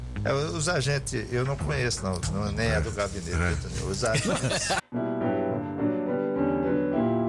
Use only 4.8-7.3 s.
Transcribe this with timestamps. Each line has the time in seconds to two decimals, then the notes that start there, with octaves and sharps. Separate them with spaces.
4.92 B2 G3 A#3 E4
5.21 G2 F#3 B3 E4 G4
5.49 G2 D3 A#3
5.78 G2 F#3 A#3 D4 F#4
6.06 D3 G3 B3
6.34 E2 D3 G3 C#4
6.63 D3 F#3 B3
6.91 A#2 A#3 E4 G4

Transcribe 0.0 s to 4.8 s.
É, os agentes, eu não conheço, não, não- nem é do gabinete. Os agentes.